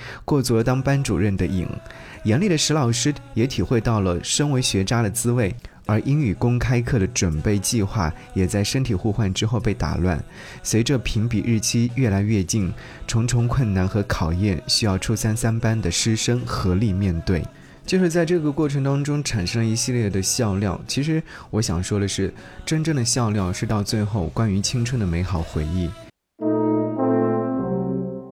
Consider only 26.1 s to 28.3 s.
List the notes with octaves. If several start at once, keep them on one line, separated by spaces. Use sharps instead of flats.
A#2 A3 D#4
A#2 A3 C4
C2 C3 F#3 C4